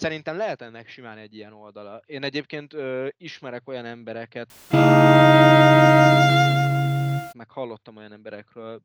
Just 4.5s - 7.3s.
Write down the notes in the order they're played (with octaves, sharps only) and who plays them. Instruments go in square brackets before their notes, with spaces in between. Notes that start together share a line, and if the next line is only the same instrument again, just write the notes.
[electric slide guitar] C#3 E4 G#4 [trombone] D#4 [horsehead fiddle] F5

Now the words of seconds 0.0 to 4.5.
szerintem lehet ennek simán egy ilyen oldala. Én egyébként ö, ismerek olyan embereket,